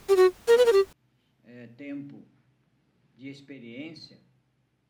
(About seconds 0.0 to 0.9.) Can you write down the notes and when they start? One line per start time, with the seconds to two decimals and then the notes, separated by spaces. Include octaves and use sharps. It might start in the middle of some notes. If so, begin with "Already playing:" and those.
0.09 G4
0.16 F#4
0.48 A#4
0.58 B4
0.66 A#4
0.73 G4